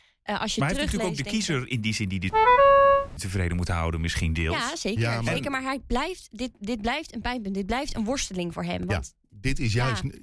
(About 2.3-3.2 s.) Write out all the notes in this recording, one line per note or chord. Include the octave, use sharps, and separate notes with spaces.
A4
B4
C#5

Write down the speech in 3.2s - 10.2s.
tevreden moet houden, misschien deels. Ja, zeker. Ja, maar- zeker. Maar hij blijft, dit, dit blijft een pijnpunt. Dit blijft een worsteling voor hem. Want Dit is juist, Ja.